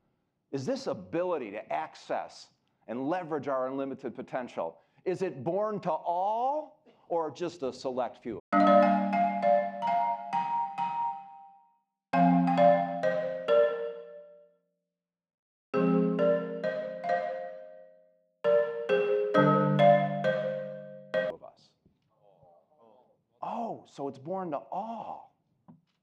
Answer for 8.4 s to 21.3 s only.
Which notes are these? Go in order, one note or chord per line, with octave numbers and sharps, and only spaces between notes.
G3 A#3 D4 F5
D#5
D5 F5
F5 G#5
F5 G#5
D5 F5
A#5
F5 G#5
G5 A#5
G5 A#5
F3 C4 F5 G#5
G5
D5 F5
C5 D#5
A#4 D5
F3 G#3 C4 G#4 C5
A#4 D5
C5 D#5
F5
C5 D#5
A#4 D5
G#4 C5
D3 G3 D4 C5 D#5
D5 F5
C5 D#5
C5 D#5